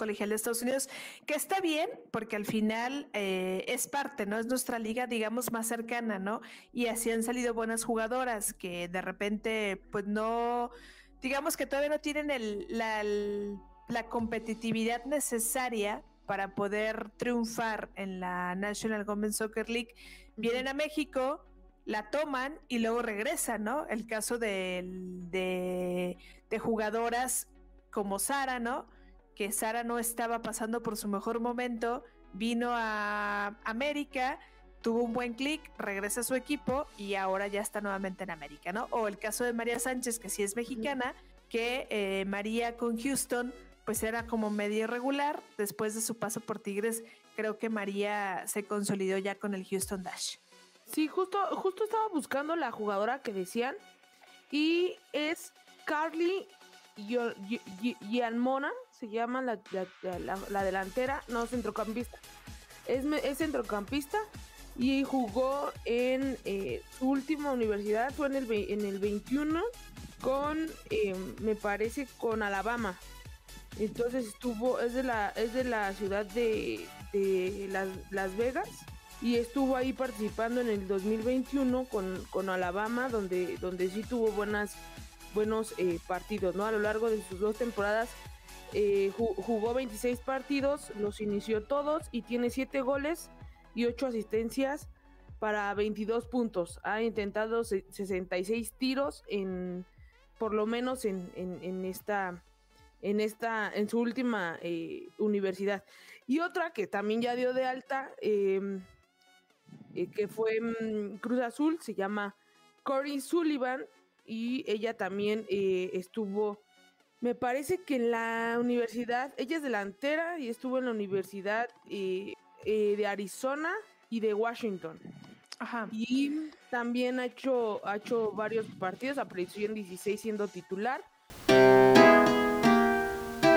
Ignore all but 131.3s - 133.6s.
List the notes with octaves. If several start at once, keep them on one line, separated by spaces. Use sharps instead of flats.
C3 G3 G4
G#3 B3 E4 G#4
G#4
A#3 G4
E4 G4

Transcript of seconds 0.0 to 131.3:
colegial de Estados Unidos, que está bien, porque al final eh, es parte, ¿no? Es nuestra liga, digamos, más cercana, ¿no? Y así han salido buenas jugadoras que de repente, pues no, digamos que todavía no tienen el, la, la competitividad necesaria para poder triunfar en la National Women's Soccer League, vienen a México, la toman y luego regresan, ¿no? El caso de, de, jugadoras como Sara, ¿no? Que Sara no estaba pasando por su mejor momento, vino a América, tuvo un buen clic, regresa a su equipo y ahora ya está nuevamente en América, ¿no? O el caso de María Sánchez, que sí es mexicana, que eh, María con Houston pues era como medio irregular. Después de su paso por Tigres, creo que María se consolidó ya con el Houston Dash. Sí, justo, justo estaba buscando la jugadora que decían. Y es Carly Gianmona, se llama la, delantera, no centrocampista. Es, es, centrocampista y jugó en eh, su última universidad, fue en el, en el 21 con, eh, me parece, con Alabama. Entonces estuvo, es de la, es de la ciudad de, de Las, Las Vegas y estuvo ahí participando en el 2021 con, con Alabama, donde, donde sí tuvo buenas, buenos eh, partidos, ¿no? A lo largo de sus dos temporadas eh, jugó 26 partidos, los inició todos y tiene 7 goles y 8 asistencias para 22 puntos. Ha intentado 66 tiros en, por lo menos en, en, esta, en esta, en su última eh, universidad. Y otra que también ya dio de alta, eh, eh, que fue mm, Cruz Azul, se llama Cory Sullivan y ella también eh, estuvo, me parece que en la universidad, ella es delantera y estuvo en la universidad eh, de Arizona y de Washington. Ajá. Y también ha hecho, ha hecho varios partidos, apareció en 16 siendo titular,